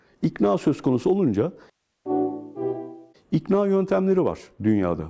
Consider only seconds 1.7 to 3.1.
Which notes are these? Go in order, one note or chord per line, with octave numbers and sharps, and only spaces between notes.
A2 E3 D4 F#4
B2 E4 G4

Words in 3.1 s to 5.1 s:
ikna yöntemleri var dünyada.